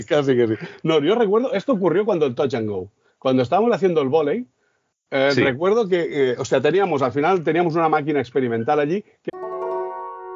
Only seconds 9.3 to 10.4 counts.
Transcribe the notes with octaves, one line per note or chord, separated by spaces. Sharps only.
F#4
A3
C5
A#4
F#4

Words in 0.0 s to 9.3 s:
casi que sí. No, yo recuerdo, esto ocurrió cuando el Touch and Go. Cuando estábamos haciendo el volei, eh, recuerdo que, eh, o sea, teníamos, al final teníamos una máquina experimental allí, que